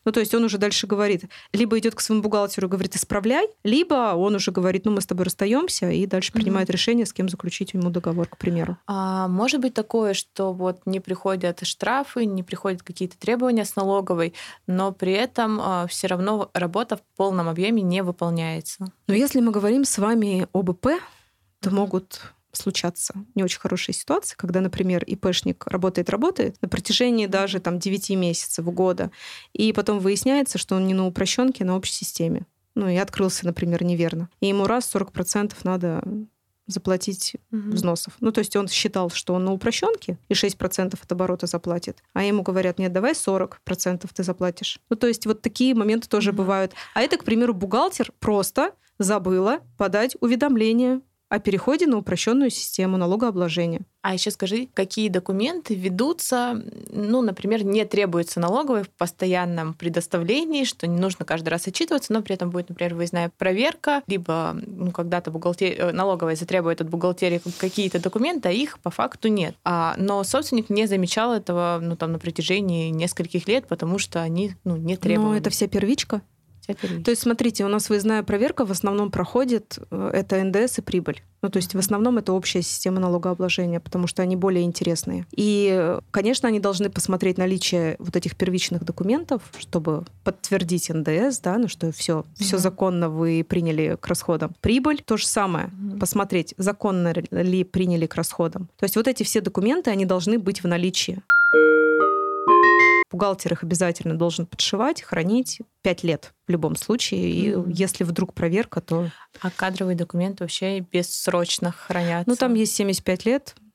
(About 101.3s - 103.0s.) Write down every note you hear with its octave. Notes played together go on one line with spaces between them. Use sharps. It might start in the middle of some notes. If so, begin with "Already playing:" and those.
Already playing: F6
D#4 A#4 D5
G4 D5 D#6
F4 G#4 D5 C6
A#6
C7